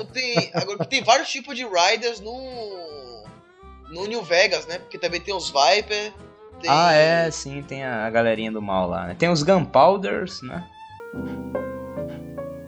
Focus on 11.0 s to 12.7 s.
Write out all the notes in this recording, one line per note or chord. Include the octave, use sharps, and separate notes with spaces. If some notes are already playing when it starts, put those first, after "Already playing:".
Already playing: A#4
E2 C3 E3 G3
C5
E2 C#3 E3 D5
C#5